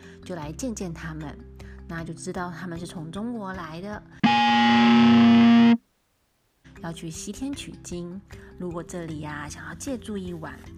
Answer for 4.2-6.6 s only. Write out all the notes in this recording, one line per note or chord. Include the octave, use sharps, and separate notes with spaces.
A#3 G#5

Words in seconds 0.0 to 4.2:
就来见见他们。那就知道他们是从中国来的，